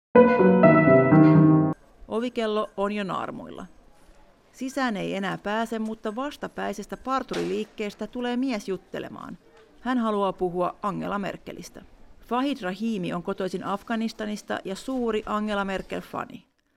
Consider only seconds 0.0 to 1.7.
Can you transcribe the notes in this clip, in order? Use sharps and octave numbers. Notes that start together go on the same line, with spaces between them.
A#3 B4
F#3
D#3 E5
C3
D#3
D#3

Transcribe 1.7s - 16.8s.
Ovikello on jo naarmuilla. Sisään ei enää pääse, mutta vastapäisestä parturiliikkeestä tulee mies juttelemaan. Hän haluaa puhua Angela Merkelistä. Fahid Rahimi on kotoisin Afganistanista ja suuri Angela Merkel-fani.